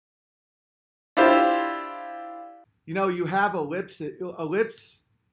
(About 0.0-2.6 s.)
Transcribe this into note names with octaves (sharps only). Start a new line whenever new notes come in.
D4 E4 F4 G4 C5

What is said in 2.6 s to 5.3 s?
you know, you have ellipse, ellipse